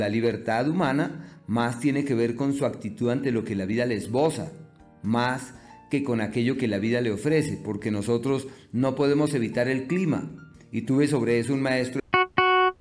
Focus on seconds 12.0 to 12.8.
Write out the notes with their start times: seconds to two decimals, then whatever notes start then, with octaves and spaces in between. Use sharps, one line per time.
12.14 F#4
12.38 F#4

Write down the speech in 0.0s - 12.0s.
la libertad humana más tiene que ver con su actitud ante lo que la vida le esboza, más que con aquello que la vida le ofrece, porque nosotros no podemos evitar el clima. Y tuve sobre eso un maestro